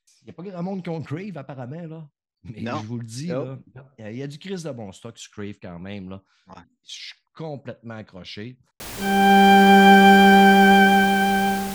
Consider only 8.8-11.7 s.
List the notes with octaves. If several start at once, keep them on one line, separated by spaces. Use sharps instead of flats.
G3 G5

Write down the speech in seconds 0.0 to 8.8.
Il n'y a pas grand monde qui ont Crave, apparemment. Là. Mais je vous le dis, il y, a du crise de bon stock sur Crave quand même. Là. Je suis complètement accroché.